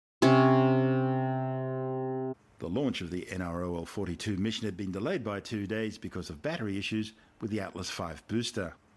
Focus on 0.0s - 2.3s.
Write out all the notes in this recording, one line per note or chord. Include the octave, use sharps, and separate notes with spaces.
C3 C#4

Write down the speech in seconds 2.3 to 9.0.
The launch of the NROL 42 mission had been delayed by two days because of battery issues with the Atlas V booster.